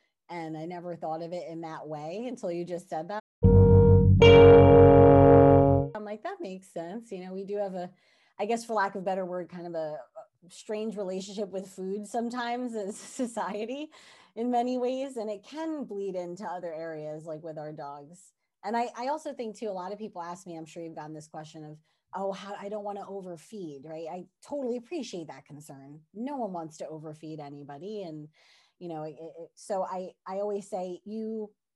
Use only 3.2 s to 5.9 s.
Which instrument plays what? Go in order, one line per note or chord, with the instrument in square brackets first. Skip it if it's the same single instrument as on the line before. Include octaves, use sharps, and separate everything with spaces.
[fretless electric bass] G1 F#2 [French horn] A#4
[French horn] C#3 [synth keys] A#4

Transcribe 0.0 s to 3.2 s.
And i never thought of it in that way until you just said that.